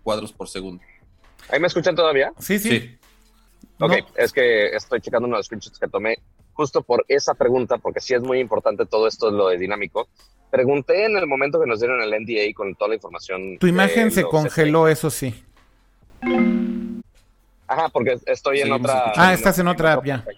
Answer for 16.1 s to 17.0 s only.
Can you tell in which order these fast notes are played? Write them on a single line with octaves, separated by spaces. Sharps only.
B3 F4 C5 A#3 G3